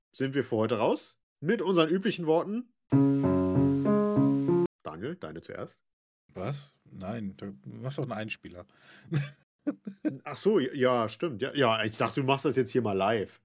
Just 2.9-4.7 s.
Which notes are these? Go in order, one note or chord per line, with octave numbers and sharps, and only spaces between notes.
C#3
F#2
C#3
G#3
C#3
F3